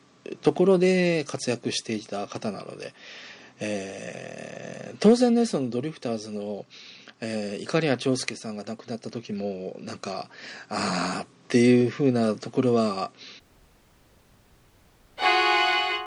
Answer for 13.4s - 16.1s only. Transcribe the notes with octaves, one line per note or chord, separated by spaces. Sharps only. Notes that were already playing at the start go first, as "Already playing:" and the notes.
F4 F#4 G#4 F#5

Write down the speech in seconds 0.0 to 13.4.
ところで活躍していた方なので、えー当然ね、そのドリフターズの、えー、怒谷長介さんが亡くなった時も、なんか、あーっていう風なところは